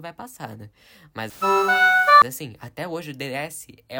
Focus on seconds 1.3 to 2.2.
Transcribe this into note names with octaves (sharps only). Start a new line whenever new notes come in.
G3 E6
F#5
D5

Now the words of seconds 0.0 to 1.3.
vai passar, né? Mas